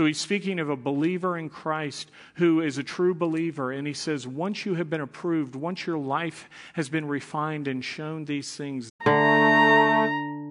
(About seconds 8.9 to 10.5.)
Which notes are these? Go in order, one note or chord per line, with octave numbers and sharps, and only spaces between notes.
D3 A3 A#5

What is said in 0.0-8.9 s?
he's speaking of a believer in Christ who is a true believer. And he says, once you have been approved, once your life has been refined and shown these things,